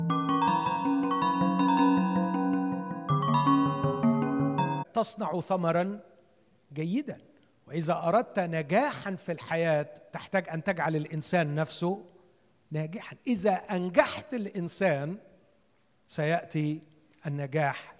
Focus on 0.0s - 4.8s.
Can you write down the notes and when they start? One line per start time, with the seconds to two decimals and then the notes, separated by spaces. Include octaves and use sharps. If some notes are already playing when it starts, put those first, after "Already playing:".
Already playing: E3
0.10 C#4 D6
0.29 C#4 C#6
0.42 A#5
0.47 F#3 B5
0.66 F#3 A#5
0.85 C#4
1.03 C#4
1.11 C#6
1.22 F#3 B5
1.41 F#3
1.59 C#4 B5
1.68 A#5
1.77 C#4 B5
1.97 F#3
2.16 F#3
2.34 C#4
2.53 C#4
2.72 F#3
2.91 F#3
3.09 D3 D6
3.22 C#6
3.28 A#3
3.34 B5
3.46 C#4 C#6
3.66 D3
3.84 D3
4.03 A#3
4.22 C#4
4.40 D3
4.58 F#3 A#5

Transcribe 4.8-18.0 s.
تصنع ثمرا جيدا وإذا أردت نجاحا في الحياة تحتاج أن تجعل الإنسان نفسه ناجحا. إذا أنجحت الإنسان سيأتي النجاح